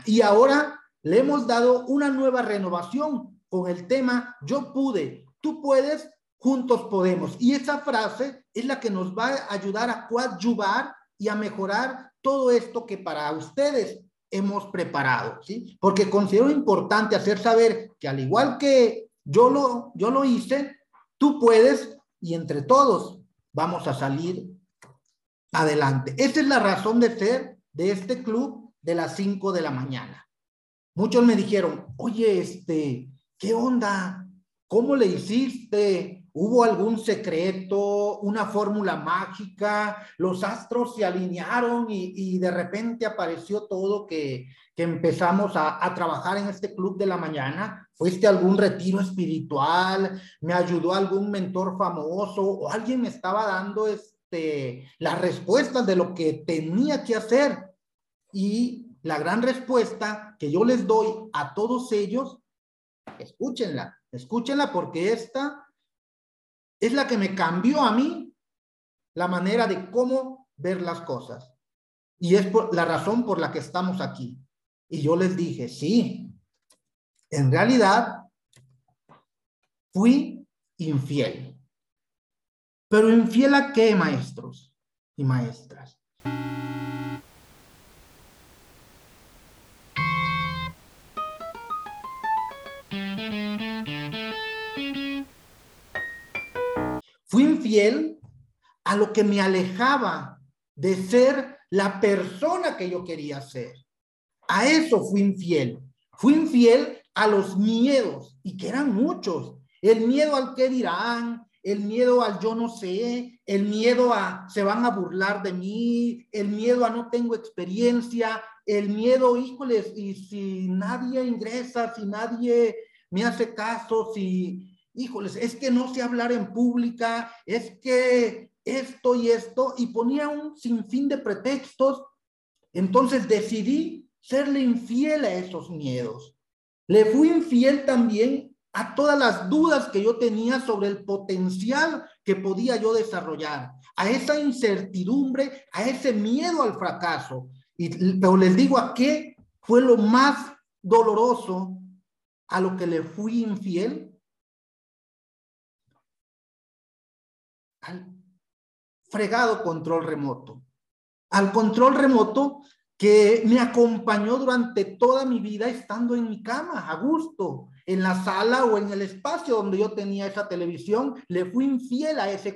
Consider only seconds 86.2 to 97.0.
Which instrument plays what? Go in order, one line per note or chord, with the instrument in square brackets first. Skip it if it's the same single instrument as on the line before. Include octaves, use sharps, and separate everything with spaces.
[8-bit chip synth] B2 C#4 D4
[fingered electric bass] E1 D3 E3 [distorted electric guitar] C5 [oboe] C#6
[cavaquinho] D#5
E5
A#4
D#6
G#5
C6
A5
B5
C#5
C#5
[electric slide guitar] G3
A3
G#3
A3
D3
A3
A4
C#4
C#4
[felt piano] A#6
D7
B4
B1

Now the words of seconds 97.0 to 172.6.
Fui infiel a lo que me alejaba de ser la persona que yo quería ser. A eso fui infiel. Fui infiel a los miedos, y que eran muchos. El miedo al que dirán, el miedo al yo no sé, el miedo a se van a burlar de mí, el miedo a no tengo experiencia, el miedo, híjoles, y si nadie ingresa, si nadie me hace caso, si, híjoles, es que no sé hablar en pública, es que esto y esto, y ponía un sinfín de pretextos. Entonces decidí serle infiel a esos miedos. Le fui infiel también a todas las dudas que yo tenía sobre el potencial que podía yo desarrollar, a esa incertidumbre, a ese miedo al fracaso. Y, pero les digo a qué fue lo más doloroso a lo que le fui infiel. Al fregado control remoto. Al control remoto que me acompañó durante toda mi vida estando en mi cama, a gusto, en la sala o en el espacio donde yo tenía esa televisión, le fui infiel a ese